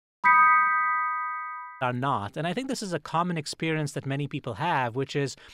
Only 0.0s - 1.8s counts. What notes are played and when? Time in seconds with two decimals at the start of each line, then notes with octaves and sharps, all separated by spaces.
0.24 B5 D#6 G6 B6 C#7